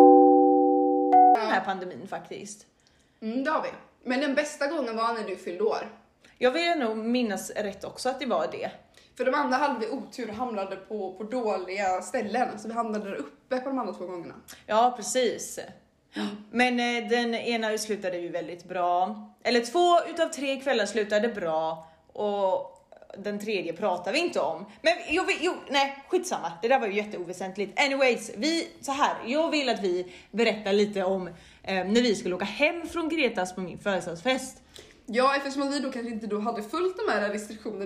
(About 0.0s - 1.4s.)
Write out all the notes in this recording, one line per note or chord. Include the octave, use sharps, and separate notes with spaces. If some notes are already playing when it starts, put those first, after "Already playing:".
Already playing: D4 F#4 B4 G5
F#5